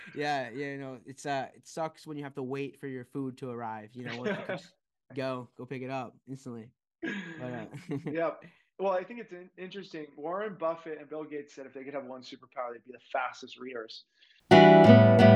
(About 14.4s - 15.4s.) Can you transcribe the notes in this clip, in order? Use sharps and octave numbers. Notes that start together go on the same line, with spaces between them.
E3 G3 D4 F#4
A2 G3 B3
A2 G3 B3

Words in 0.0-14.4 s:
yeah, you know, it's uh it sucks when you have to wait for your food to arrive, you know, go go pick it up instantly. But, uh, yep. Well, I think it's interesting. Warren Buffett and Bill Gates said if they could have one superpower, they'd be the fastest readers.